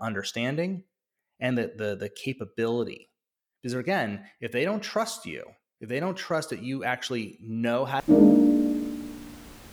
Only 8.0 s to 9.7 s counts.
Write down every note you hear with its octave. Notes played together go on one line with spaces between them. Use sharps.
G#3 A#3 D4 D#4